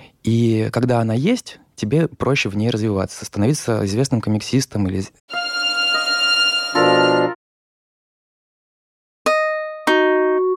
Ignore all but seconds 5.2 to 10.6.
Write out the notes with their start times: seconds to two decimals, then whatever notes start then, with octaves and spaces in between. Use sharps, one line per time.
5.33 F5 F6
5.94 D#5
6.75 B2 F3 D4 F4 A4 A#4
9.26 D#5
9.87 D#4 F#4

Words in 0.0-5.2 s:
И когда она есть, тебе проще в ней развиваться, становиться известным комиксистом или